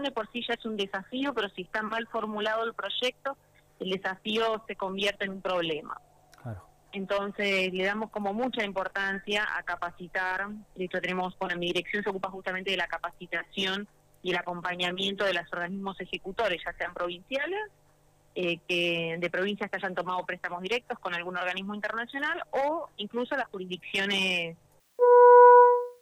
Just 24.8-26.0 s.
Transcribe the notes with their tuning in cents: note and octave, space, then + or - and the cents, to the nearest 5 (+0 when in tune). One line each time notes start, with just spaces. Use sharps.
B4 -15